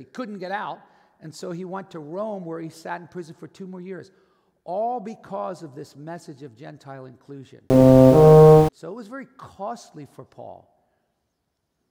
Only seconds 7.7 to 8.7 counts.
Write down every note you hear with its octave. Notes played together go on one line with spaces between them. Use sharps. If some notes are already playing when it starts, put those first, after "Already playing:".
Already playing: C3
D#3